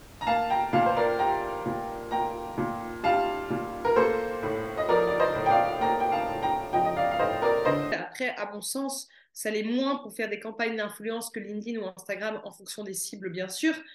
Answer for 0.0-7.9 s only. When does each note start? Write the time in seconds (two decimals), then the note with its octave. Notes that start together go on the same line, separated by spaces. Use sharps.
0.21 A#5
0.27 A#3 F5 A5
0.50 G5 A#5
0.73 A#2 F5 A5
0.86 C5
0.97 A#4 D5
1.19 G3 G5 A#5
1.65 A#2
2.11 A#3 G5 A#5
2.58 A#2
3.03 G3 F5 A5
3.50 A#2
3.85 A#4
3.96 A#3 A4 C5
4.43 A2
4.78 D#5
4.89 F3 A#4 D5
5.07 D5
5.20 C5 D#5
5.35 A2
5.46 G5
5.50 D5 F5
5.81 A#3 G5 A#5
6.00 G5
6.12 F5 A5
6.28 A2
6.42 G5 A#5
6.73 F3 D#5 G5
6.85 D#5
6.97 D5 F5
7.11 F5
7.19 A2 C5 D#5
7.42 A#4 D5
7.65 D3 C5 D#5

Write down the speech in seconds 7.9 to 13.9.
Après, à mon sens, ça l'est moins pour faire des campagnes d'influence que LinkedIn ou Instagram en fonction des cibles, bien sûr,